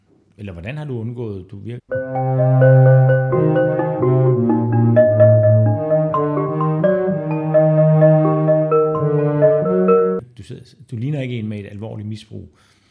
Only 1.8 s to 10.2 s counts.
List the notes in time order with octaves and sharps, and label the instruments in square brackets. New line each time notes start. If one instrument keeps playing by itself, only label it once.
[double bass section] C3 [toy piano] C5
[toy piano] G5
D#5
C5
C5
C5
[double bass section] D#3 [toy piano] F#4
[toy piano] C5
[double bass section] D#3
[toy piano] D#4
[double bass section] C3 [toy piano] F#4
[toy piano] F#4
[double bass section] A#2
[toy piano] D#4
[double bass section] A#2 [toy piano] D4
[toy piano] D#5
[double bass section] A2
[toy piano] D#5
[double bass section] A2 [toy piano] D#5
[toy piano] D4
[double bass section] D#3
[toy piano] D#5
[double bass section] D3 [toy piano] C6
[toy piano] G4
[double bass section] D#3
[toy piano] C6
[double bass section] F#3 [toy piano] D5
[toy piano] D5
[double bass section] D#3
[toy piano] A5
D#5
D#5
D#5
G4
D#5
A#4
[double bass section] D3 [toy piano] C6
[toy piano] A5
D#5
[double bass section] F#3 [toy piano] A#4
[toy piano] A#4